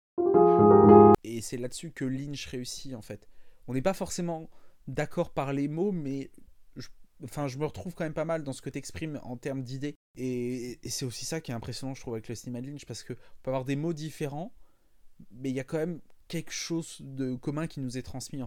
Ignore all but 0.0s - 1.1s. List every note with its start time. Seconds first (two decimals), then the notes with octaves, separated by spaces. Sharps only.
0.18 F4
0.26 G4
0.34 F3 F4 G#4
0.58 G#2 G#4
0.70 G4 A#4
0.83 G#2
0.89 F4 G#4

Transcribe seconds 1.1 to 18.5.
Et c'est là-dessus que Lynch réussit, en fait. On n'est pas forcément d'accord par les mots, mais je, enfin, je me retrouve quand même pas mal dans ce que tu exprimes en termes d'idées. Et, c'est aussi ça qui est impressionnant, je trouve, avec le cinéma de Lynch, parce qu'on peut avoir des mots différents, mais il y a quand même quelque chose de commun qui nous est transmis, en